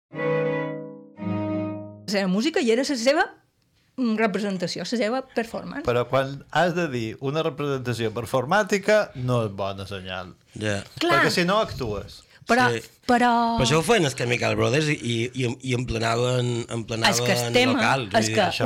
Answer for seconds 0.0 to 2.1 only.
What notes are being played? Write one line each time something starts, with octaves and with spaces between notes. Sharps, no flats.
D#3 G#3 C#4 B4
G#2 F#3 D#4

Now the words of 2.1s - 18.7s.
seva música i era la seva representació, la seva performance. Però quan has de dir una representació performàtica, no és bona senyal. Ja. Clar. Perquè si no actues. Però, Sí. però... Per això ho feien els Chemical Brothers i, i, i emplenaven, emplenaven És que el tema locals. és que